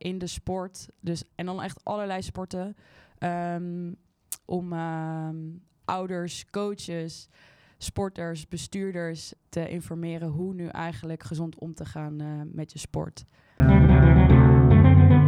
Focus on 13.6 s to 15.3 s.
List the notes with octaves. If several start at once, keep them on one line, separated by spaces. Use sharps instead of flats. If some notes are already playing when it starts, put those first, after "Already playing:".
Already playing: D2 C3
G3
E3
D2 C3 F#3
E3
F#3
D2 C3 A3
F#2 D3 A3
C4
B3
D3 B3